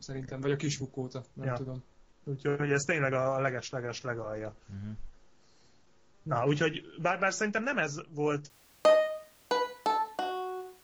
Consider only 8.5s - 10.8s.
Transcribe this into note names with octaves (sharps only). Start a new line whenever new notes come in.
D#5
B4
A4
F#4